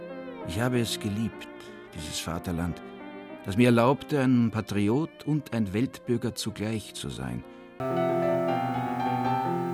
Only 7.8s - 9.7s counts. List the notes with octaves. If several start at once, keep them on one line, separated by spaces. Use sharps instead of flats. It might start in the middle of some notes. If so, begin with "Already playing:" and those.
Already playing: C3 E5 F#5
F3
E5 F#5
F3
D5 E5
C3
B2 F5 G5
B2
F#5 G#5
B2
G5 A5
B2
C3 G5 A5
F3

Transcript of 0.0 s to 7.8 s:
Ich habe es geliebt, dieses Vaterland, das mir erlaubte, ein Patriot und ein Weltbürger zugleich zu sein,